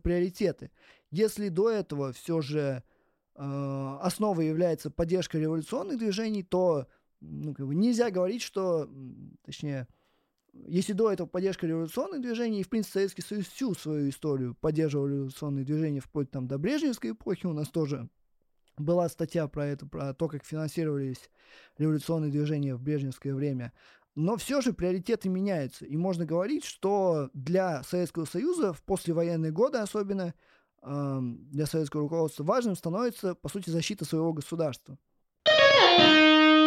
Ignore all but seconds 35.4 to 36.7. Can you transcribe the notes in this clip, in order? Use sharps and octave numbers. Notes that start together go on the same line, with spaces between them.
D#5
C#5
C#5
F4
D#4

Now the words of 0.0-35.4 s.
приоритеты. Если до этого все же э, основой является поддержка революционных движений, то ну, как бы нельзя говорить, что, точнее, если до этого поддержка революционных движений, и, в принципе, Советский Союз всю свою историю поддерживал революционные движения вплоть там до Брежневской эпохи, у нас тоже была статья про это, про то, как финансировались революционные движения в брежневское время. Но все же приоритеты меняются. И можно говорить, что для Советского Союза в послевоенные годы особенно э, для советского руководства важным становится, по сути, защита своего государства.